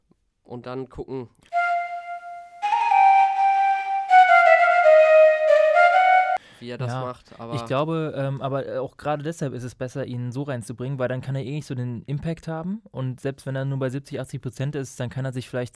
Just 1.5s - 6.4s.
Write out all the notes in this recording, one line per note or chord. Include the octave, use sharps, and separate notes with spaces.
F5
G#5
A#5
G#5
G5
G5
F#5
F5
E5
F5
F5
D#5
D5
D#5
F5
F#5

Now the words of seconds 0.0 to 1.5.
und dann gucken,